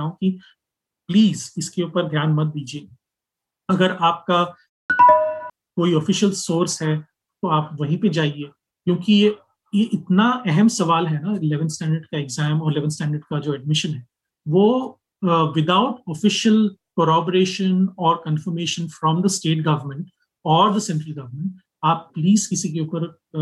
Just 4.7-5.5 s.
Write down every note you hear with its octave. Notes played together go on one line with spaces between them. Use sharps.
F#6
B5
D#5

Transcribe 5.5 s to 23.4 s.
कोई ऑफिशियल सोर्स है तो आप वहीं पे जाइए। क्योंकि ये ये इतना अहम सवाल है ना इलेवेंथ स्टैंडर्ड का एग्ज़ाम और इलेवेंथ स्टैंडर्ड का जो एडमिशन है, वो विदाउट ऑफिशियल कोरोबरेशन और confirmation from the state government और द सेंट्रल गवर्नमेंट आप प्लीज़ किसी के ऊपर